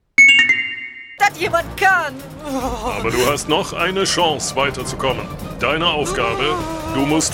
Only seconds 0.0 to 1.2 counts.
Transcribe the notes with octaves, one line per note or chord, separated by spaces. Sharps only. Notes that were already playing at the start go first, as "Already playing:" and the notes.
C#7
F7
A#6
C7